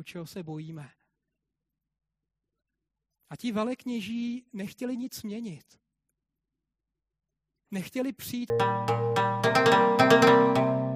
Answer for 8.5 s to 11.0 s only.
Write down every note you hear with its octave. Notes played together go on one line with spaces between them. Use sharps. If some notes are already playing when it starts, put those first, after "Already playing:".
Already playing: A#2
G3
A#2
G3
C3 A#3
C4
A#3
G3
C3 C4
A#3
G3 C4
C3